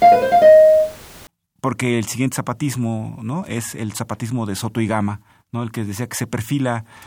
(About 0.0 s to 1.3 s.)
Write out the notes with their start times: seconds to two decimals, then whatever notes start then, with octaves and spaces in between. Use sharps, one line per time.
0.02 F5
0.12 B4
0.22 C5
0.32 F5
0.42 D#5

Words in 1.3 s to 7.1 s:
porque el siguiente zapatismo no es el zapatismo de Soto y Gama, ¿no? el que decía que se perfila